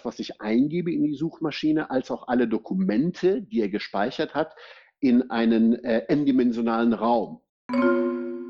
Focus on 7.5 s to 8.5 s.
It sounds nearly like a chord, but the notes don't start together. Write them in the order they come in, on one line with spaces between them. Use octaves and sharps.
B3 C#5 C4 F4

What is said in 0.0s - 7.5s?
was ich eingebe in die Suchmaschine, als auch alle Dokumente, die er gespeichert hat, in einen äh, n-dimensionalen Raum.